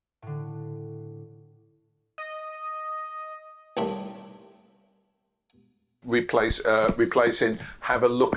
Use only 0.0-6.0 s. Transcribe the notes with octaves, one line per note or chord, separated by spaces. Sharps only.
A2 D3
D#5
C2 A2 D#3 D4 E5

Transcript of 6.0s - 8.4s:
replace uh, replacing. Have a look